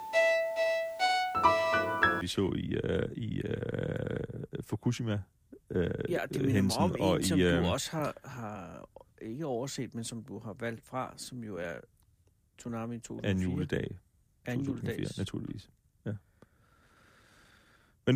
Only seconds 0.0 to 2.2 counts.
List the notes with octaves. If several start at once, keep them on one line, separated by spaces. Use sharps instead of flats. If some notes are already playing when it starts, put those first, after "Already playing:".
Already playing: A5
E5
E5
F#5
E6
E5 B5 D6
D6 F#6
E6 G#6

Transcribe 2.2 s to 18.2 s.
vi så i, øh, i øh, Fukushima. Øh, Ja, det minder mig om en, og som i, du øh, også har, har ikke overset, men som du har valgt fra, som jo er Tsunami 2004. Anden juledag. Anden 2004, juledags. naturligvis. Ja. Men